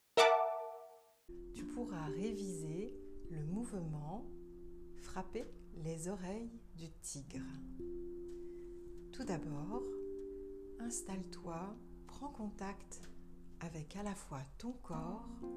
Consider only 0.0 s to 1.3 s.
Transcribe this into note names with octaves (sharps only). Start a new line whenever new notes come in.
A#4 E5 F#5 A5 D6